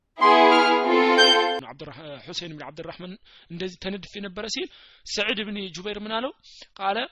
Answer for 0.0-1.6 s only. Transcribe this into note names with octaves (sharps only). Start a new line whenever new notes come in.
B3 E4 G#4 C6
F6
C4 F4 A4
G6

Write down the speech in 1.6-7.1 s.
ነው። ሁሴን ብን አብድራህማን እንደዚህ ተነድፌ ነበረ ሲል ሰዒድ ብን ጁበይር ምን አለው? ቃለ